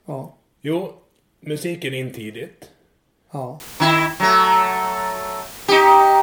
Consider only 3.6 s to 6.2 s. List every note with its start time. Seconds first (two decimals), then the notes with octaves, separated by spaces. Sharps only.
3.80 D#3 E4
4.20 F#3 A3
5.68 D#4 G4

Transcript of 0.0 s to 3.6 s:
Ja. Jo, musiken in tidigt. ja.